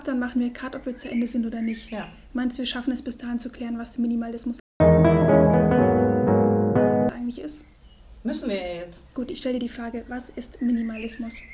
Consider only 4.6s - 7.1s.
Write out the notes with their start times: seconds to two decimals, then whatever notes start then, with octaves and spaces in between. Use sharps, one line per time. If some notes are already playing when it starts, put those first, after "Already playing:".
4.80 E2 D#3 G#3 D#4
5.05 E4
5.28 E2 D#3 G#3 C#4
5.54 B3
5.71 B3
5.78 G#2 F#3 A#3
6.27 G#2 F#3 A#3
6.75 G#2 D#3 G#3 B3